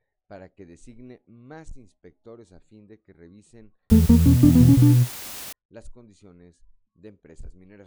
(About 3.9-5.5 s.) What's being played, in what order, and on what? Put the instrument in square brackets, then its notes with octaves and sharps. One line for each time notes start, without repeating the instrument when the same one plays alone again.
[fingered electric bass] E2 A3
E2 A#3
B2 C#4
E2 D4
B3
B2
C#4
B2
D4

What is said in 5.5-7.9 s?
las condiciones de empresas mineras.